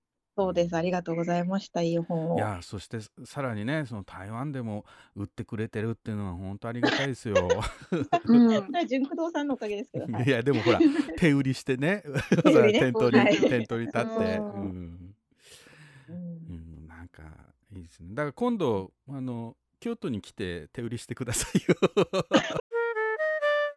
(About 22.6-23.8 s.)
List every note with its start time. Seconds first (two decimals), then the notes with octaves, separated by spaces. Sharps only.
22.72 A#4
22.94 A4
23.18 D#5
23.40 D5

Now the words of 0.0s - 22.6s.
そうです。ありがとうございました。いい本を。いやそしてさらにねその台湾でも売ってくれてるっていうのは本当ありがたいですよ。純駆動さんのおかげですけど。はいいやでもほら手売りしてね手売りね店頭に、はい店頭に立って、ううんうんうん、なんかいいですねだから今度あの京都に来て手売りしてくださいよ。